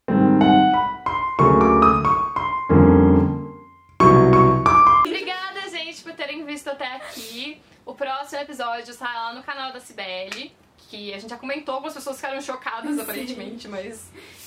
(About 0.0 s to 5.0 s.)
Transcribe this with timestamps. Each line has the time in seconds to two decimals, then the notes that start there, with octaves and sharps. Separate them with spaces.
0.08 G#2 D#3 G3 C4
0.41 F#5
0.74 B5
1.06 C6
1.39 D2 C#3 F#3 A#3 C#6
1.61 D6
1.82 D#6
2.05 C#6
2.36 C6
2.69 F2 D3 G3 A#3 C#4
4.00 C2 B2 F#3 C#6
4.33 C#6
4.66 D6
4.87 C6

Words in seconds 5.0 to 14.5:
Obrigada, gente, por terem visto até aqui. O próximo episódio sai lá no canal da Cibele. Que a gente já comentou, algumas pessoas ficaram chocadas, aparentemente, mas.